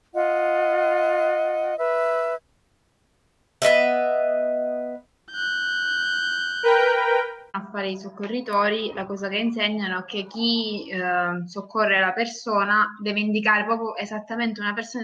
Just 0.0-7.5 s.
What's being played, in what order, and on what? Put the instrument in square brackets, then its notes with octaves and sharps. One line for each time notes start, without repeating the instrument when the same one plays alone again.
[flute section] F4 D#5 F#5
B4 E5
[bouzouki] B3 B4 D#5 E5
[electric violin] F#6 G6
[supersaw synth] A#4 B4 G5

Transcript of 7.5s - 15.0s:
a fare i soccorritori, la cosa che insegnano è che chi eh, soccorre la persona deve indicare proprio esattamente una persona